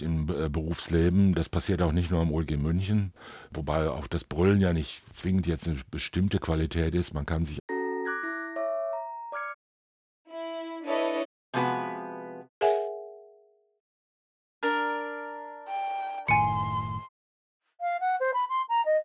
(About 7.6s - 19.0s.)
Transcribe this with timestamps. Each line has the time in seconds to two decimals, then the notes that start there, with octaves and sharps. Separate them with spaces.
7.69 C#4 F#4 A4 A#5 A#6
8.05 D6 F#6 G#6 A#6
8.23 E4 A#6
8.56 C#5 E5 D6
8.93 A#5
9.32 D5 D6 F6 G#6 C#7
10.29 E4
10.84 D4 E4 A4 B4 C#5 D#5
11.53 C3 F3 G#3 B3 F#4 B4
12.61 G#4 A#4 C#5 E5 F#5 G#5
14.63 D4 A#4
15.69 G5
16.28 F#1 A2 D#3 G#5 C6 C#7
17.81 F5
18.00 F#5
18.20 C5
18.33 B5
18.49 C6
18.69 A#5
18.85 D#5